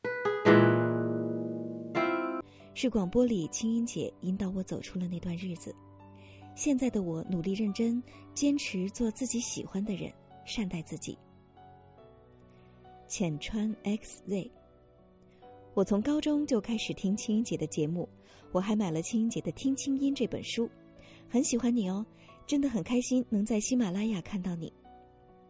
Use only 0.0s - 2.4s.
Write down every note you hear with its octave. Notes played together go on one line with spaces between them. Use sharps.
B4
G#4
A#2 E3 G#3 B4
C4 E4 F4 F5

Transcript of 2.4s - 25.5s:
是广播里青音姐引导我走出了那段日子。现在的我努力认真，坚持做自己喜欢的人，善待自己。浅川 XZ，我从高中就开始听青音姐的节目，我还买了青音姐的《听清音》这本书，很喜欢你哦，真的很开心能在喜马拉雅看到你。